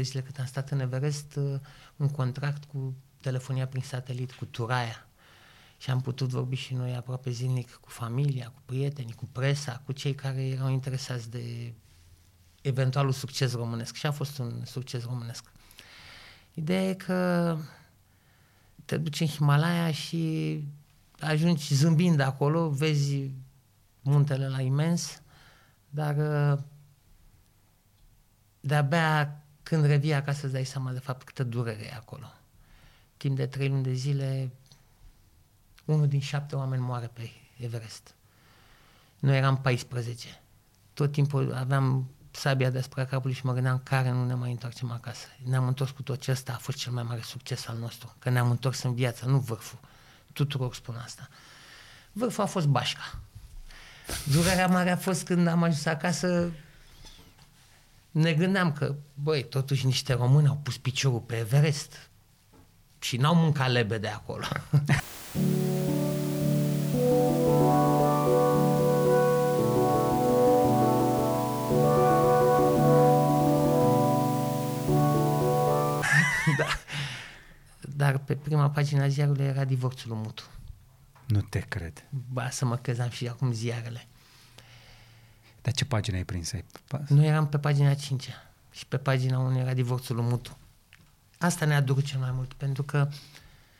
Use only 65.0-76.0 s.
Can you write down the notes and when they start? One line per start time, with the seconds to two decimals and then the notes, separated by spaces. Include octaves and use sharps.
65.35 D3 F#3 A3
65.88 D4
66.41 D3 F#3 A3
66.94 B3
67.11 D4
67.29 B3 E4
67.47 D3 A3 E4 A4
67.60 D4 F#4
67.73 D4
67.87 D4
68.00 A4 D5
68.26 F#4 B4
68.53 D3 F#3 A3
68.79 F#4 B4
69.05 F#4 B4
69.58 B2 A3 E4 A4
69.76 D4 F#4
69.94 E4 A4
70.12 B3 E4
70.29 B3
70.47 D4
70.64 B2 A3 D4 F#4
70.82 E4 A4
71.00 E4 A4
71.18 E4 A4
71.70 D3 A3 F#4 B4
71.83 A4 D5
71.97 F#4 B4
72.10 E4 A4
72.23 F#4 B4
72.41 F#4 B4
72.59 D4 F#4
72.69 F#4
72.76 D3 A3 B3 E4
73.29 D4
73.41 E4
73.47 D4
73.57 D4
73.65 B3 E4
73.82 B2 A3
74.88 D3 A3 D4 F#4
75.14 E4 A4
75.41 F#4 B4
75.67 A4 D5